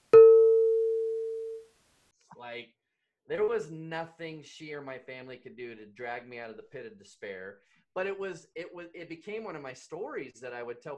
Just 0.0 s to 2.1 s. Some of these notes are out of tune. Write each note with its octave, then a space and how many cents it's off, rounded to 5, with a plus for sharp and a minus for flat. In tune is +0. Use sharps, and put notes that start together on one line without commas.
A4 +40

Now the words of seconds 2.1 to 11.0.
like there was nothing she or my family could do to drag me out of the pit of despair. But it was it was it became one of my stories that I would tell